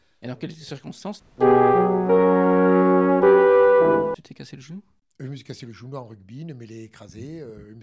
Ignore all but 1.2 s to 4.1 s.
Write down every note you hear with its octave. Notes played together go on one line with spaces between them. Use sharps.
B2 G4 G#4
F#3
C#4 A#4
G4 B4
G#1 D2 E3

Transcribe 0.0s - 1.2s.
et dans quelles circonstances?